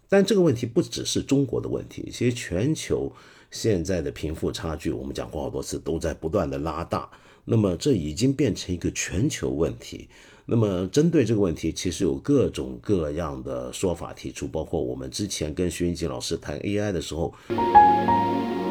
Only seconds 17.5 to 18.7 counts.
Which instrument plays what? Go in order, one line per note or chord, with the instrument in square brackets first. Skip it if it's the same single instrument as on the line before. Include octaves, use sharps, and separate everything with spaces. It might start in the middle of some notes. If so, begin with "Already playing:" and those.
Already playing: [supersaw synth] G#2 F#3 A#3 C#4 F4
[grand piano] A#5
G#5
A#5